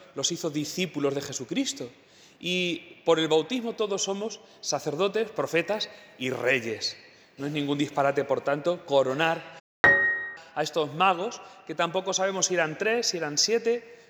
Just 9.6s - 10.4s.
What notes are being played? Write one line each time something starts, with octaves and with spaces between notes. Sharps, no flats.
A#6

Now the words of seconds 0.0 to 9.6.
los hizo discípulos de Jesucristo y por el bautismo todos somos sacerdotes, profetas y reyes. No es ningún disparate, por tanto, coronar